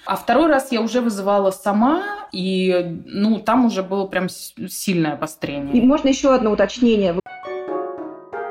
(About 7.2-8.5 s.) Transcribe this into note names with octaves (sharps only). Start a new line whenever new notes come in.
F#5
F#4 D5 C#6
D#4 F4 F#4 G#4 C#5
D#4 E4
G4 G#4 A#4 F5 G5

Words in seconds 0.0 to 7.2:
А второй раз я уже вызывала сама, и, ну, там уже было прям сильное обострение. И можно еще одно уточнение.